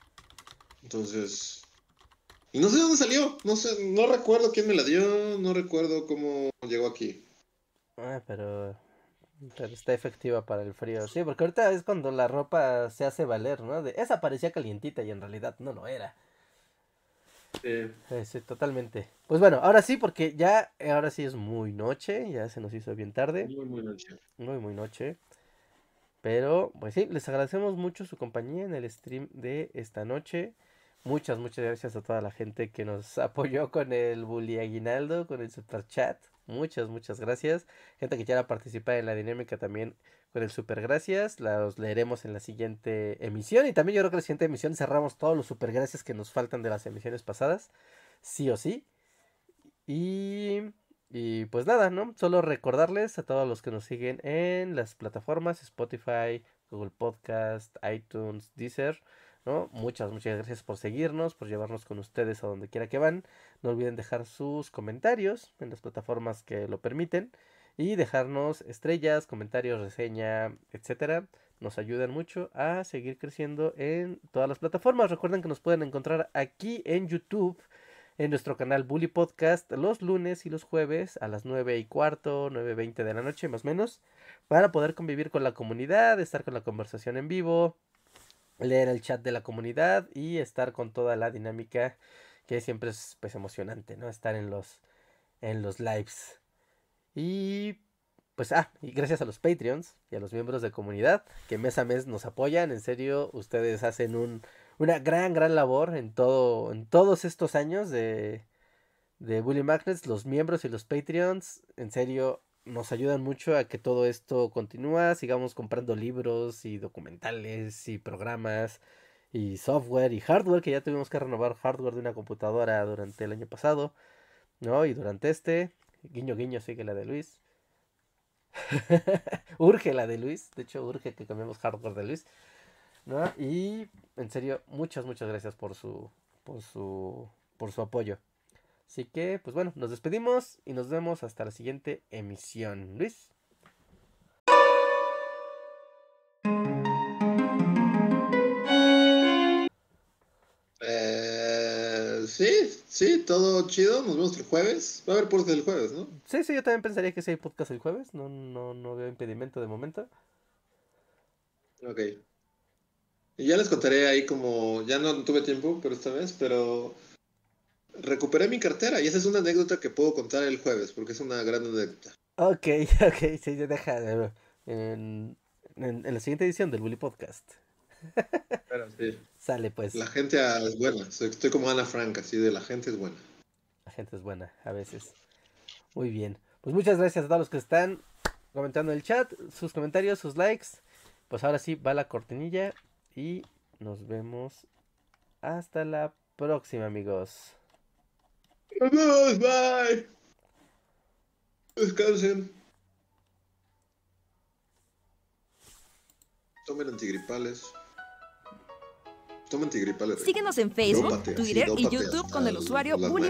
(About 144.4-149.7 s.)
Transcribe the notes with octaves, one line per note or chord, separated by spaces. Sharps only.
B4 C#5 D5
G#3
C#3
A#5
G#3
C4
F3
A#3
G#3
C4
B4
C#4 F#5
F4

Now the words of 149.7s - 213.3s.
Eh, sí, sí, todo chido. Nos vemos el jueves. Va a haber podcast el jueves, ¿no? Sí, sí, yo también pensaría que sí hay podcast el jueves. No, no, no veo impedimento de momento. Ok. Y ya les contaré ahí como, ya no tuve tiempo por esta vez, pero recuperé mi cartera y esa es una anécdota que puedo contar el jueves, porque es una gran anécdota. Ok, ok, sí, deja de- en, en, en la siguiente edición del Bully Podcast. Pero sí. Sale pues. La gente es buena, soy- estoy como Ana Frank, así de la gente es buena. La gente es buena, a veces. Muy bien. Pues muchas gracias a todos los que están comentando en el chat, sus comentarios, sus likes. Pues ahora sí va la cortinilla y nos vemos hasta la próxima, amigos. Adiós, bye. Descansen. Tomen antigripales. Toma antigripales. Síguenos en Facebook, Twitter y YouTube con el usuario Bully.